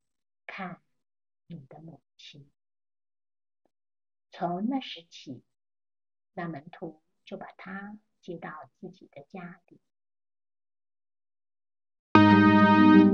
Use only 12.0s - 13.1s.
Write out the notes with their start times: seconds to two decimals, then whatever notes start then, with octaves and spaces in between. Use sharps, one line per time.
12.15 G#2 D#4
12.30 G3
12.46 G#2
12.61 G3
12.77 B3
12.92 G3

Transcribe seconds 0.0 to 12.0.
：“看你的母亲。”从那时起，那门徒就把她接到自己的家里。